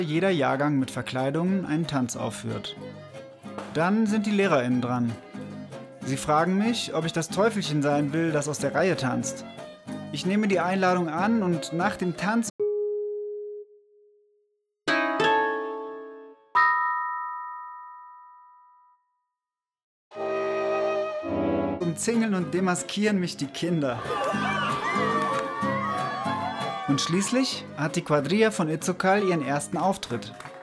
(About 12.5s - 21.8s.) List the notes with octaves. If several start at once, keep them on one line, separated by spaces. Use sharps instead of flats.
G#4
C#4 D#4 E4 D#5
A4 C#5
B5 D#6 E6 A#6
A2 D#3 G4 D#5
E2 G2 C#4 E4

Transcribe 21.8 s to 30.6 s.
umzingeln und demaskieren mich die Kinder. Und schließlich hat die Quadrilla von Itzokal ihren ersten Auftritt.